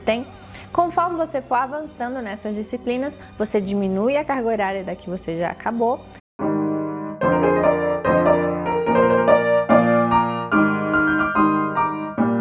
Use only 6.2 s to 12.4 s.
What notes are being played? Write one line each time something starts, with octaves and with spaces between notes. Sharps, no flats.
G#2 D#3 G3
F2 D3 F3 C5
A#4
G#4 C5
D#5
A#4 D5
F2 D3 F3 C5 D#5
A#4 D5
A#4
A#2 F3 A#4
C5
A#4
C5
A#4
A#4 D5
A#2 F3 D5 F5
A#5 D6
G#2 D#3 G3 D6 F6
F6
G6
D6 F6
G#2 D#3 G3 C6 D#6
A#5 D6
A#2 G3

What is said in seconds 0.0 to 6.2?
tem. Conforme você for avançando nessas disciplinas, você diminui a carga horária da que você já acabou